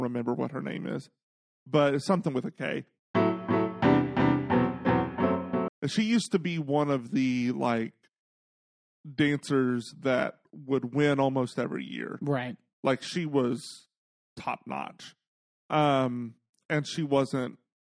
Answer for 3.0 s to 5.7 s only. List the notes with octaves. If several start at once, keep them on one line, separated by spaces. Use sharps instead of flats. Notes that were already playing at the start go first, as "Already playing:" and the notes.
A2 F#3 A3
A2 F#3 A3
E2 C3 G3 D4
E2 C3 G3 D4
E2 B2 F#3 C4
E2 B2 F#3 C4
F#2 F#3 A3 C4
F#3 A3 C4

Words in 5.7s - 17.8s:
She used to be one of the like dancers that would win almost every year. right Like she was top notch. Um, and she wasn't